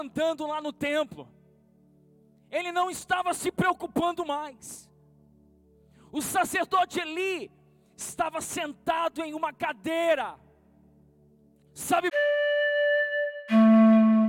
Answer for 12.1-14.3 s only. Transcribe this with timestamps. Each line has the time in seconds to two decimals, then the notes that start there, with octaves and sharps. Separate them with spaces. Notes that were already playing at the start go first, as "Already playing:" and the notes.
12.13 D5
13.49 A3